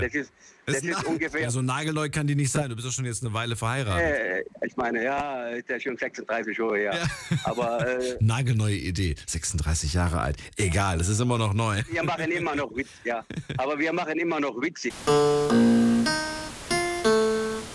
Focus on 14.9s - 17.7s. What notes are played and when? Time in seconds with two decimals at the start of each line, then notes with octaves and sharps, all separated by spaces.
15.08 D3
15.50 A#1
16.06 D#4
16.71 F4
17.05 A3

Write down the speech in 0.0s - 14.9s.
Ja. Das ist, das ist ungefähr, Ja, so nagelneu kann die nicht sein. Du bist doch schon jetzt eine Weile verheiratet. äh, ich meine, ja, ist ja schon 36 Jahre her. Aber äh, Nagelneue Idee. 36 Jahre alt. Egal, es ist immer noch neu. wir machen immer noch Witz, ja. Aber wir machen immer noch Witze.